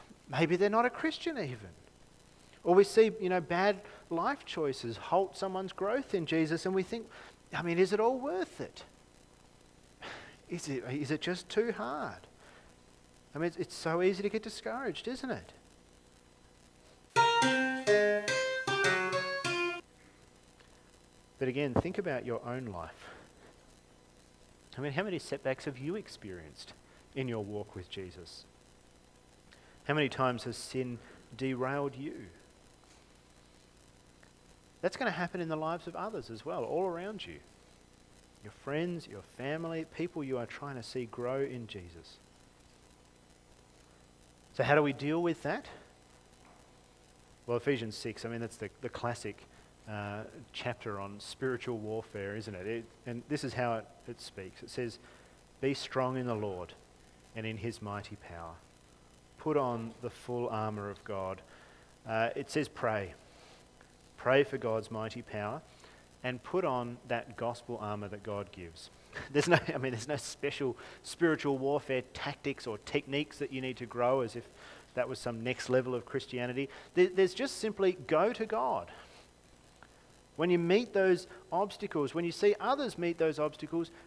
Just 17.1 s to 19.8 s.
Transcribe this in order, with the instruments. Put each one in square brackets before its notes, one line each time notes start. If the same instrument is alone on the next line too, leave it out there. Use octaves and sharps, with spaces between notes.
[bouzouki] A#4
C4
G#3
C5
G4
F#3
C#5
F4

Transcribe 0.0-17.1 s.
maybe they're not a Christian even. Or we see, you know, bad life choices halt someone's growth in Jesus, and we think, I mean, is it all worth it? Is it, is it just too hard? I mean, it's, it's so easy to get discouraged, isn't it?